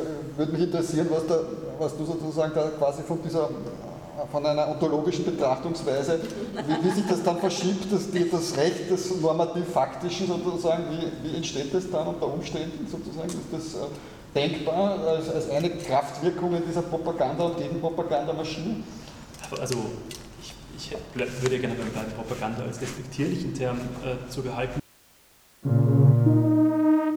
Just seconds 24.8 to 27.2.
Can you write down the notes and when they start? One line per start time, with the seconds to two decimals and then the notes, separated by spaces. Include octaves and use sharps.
25.65 A#2 C#3
26.26 D#4